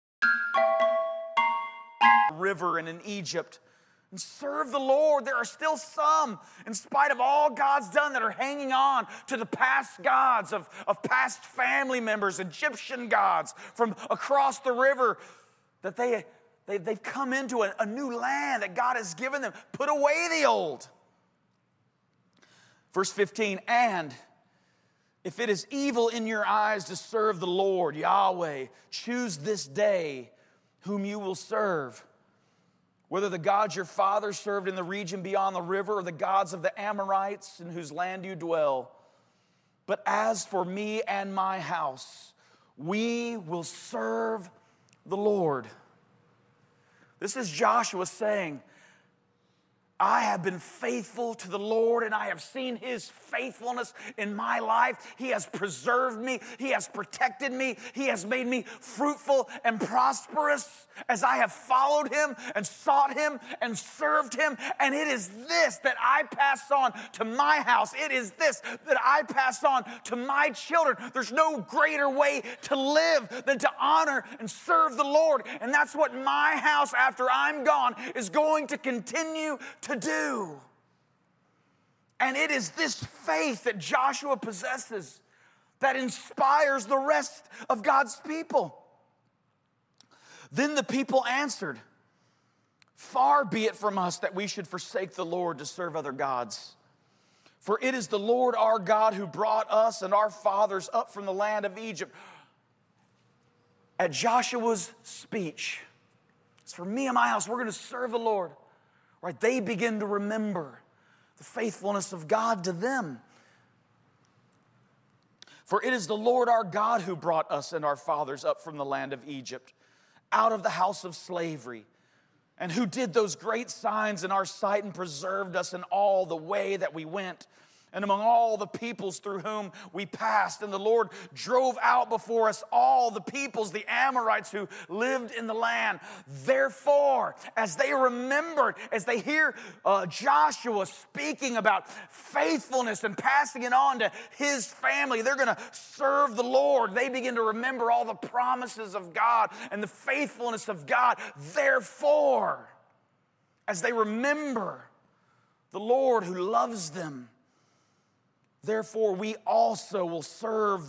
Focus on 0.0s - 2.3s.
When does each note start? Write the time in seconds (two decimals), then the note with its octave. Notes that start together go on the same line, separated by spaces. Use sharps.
0.22 F6 G6 G#6
0.54 E5 G5 C#6
0.80 E5 C#6
1.37 A#5 C#6 C7
2.01 G#5 A#5 C6 G#6 B6 C7